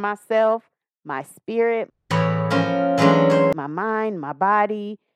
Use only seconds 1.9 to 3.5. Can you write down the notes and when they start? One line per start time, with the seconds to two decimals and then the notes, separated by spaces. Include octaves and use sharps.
2.10 E2 A2 E3 B3 C#5
2.50 F3 A#3 C#4 F4
2.98 E3 F#3 G#3 A3 C#4 D4
3.30 C5 C#5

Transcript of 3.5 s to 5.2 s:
my mind, my body,